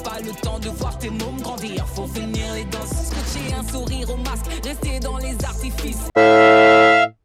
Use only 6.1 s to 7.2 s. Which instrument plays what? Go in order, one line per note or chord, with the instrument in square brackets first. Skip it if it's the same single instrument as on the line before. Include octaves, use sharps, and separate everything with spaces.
[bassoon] A2 [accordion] E5 F5